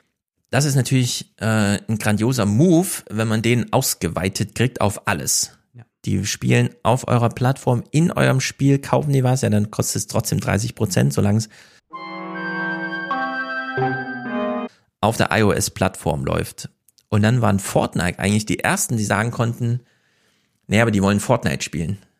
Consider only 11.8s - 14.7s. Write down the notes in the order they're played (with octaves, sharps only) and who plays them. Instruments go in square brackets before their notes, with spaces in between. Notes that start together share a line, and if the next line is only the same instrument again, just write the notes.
[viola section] E3 F#3 C#5 [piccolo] C6
[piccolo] G6
[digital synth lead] C4 [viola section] E5 [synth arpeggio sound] C#6
[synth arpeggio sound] C3 C4 [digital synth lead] B3
[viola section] G#3 A#3 D#5 [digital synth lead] B3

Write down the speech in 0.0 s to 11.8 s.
das ist natürlich äh, ein grandioser Move, wenn man den ausgeweitet kriegt auf alles. Ja. Die spielen auf eurer Plattform in eurem Spiel, kaufen die was, ja, dann kostet es trotzdem 30 Prozent, solange es